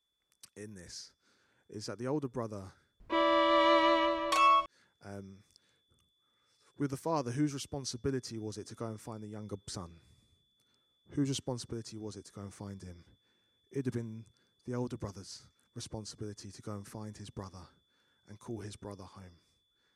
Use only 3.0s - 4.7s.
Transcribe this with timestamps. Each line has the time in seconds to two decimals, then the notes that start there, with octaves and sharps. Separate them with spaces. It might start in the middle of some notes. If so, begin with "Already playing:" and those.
3.11 E4 D5
4.32 E5 C#6